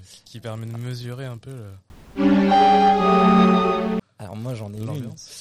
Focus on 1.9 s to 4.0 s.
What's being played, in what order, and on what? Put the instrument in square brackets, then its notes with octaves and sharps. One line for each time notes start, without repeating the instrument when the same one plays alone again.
[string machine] G3 C#4 D4
[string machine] G#4 [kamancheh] G5
[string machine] F#3 A3 [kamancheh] G4 D#6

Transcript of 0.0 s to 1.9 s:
qui permet de mesurer un peu le,